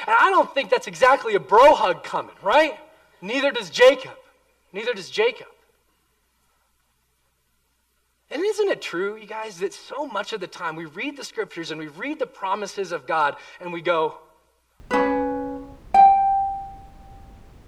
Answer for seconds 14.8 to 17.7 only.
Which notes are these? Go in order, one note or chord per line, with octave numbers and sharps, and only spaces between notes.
C#4 B4
G5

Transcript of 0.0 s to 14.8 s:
And I don't think that's exactly a bro hug coming, right? Neither does Jacob. Neither does Jacob. And isn't it true, you guys, that so much of the time we read the scriptures and we read the promises of God and we go,